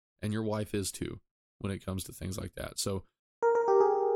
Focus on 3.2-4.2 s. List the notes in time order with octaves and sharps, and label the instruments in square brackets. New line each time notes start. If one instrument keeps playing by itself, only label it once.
[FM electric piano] A#4
A#4
G4
G#4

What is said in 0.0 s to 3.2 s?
and your wife is too when it comes to things like that. So